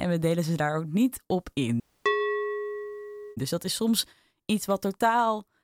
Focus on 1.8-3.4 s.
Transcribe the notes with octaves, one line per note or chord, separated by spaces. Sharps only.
G#4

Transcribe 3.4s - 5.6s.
Dus dat is soms iets wat totaal